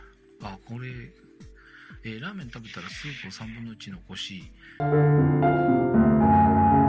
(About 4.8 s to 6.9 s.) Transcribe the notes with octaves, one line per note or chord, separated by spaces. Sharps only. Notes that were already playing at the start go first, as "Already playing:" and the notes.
Already playing: D3 F5
D3
F2
F3 F5
C3
D2
F#2
F#2
C#3